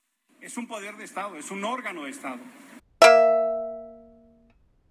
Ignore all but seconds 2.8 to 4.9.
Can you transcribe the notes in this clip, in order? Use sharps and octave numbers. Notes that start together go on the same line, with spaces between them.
A#3 E5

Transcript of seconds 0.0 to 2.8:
Es un poder de Estado, es un órgano de Estado.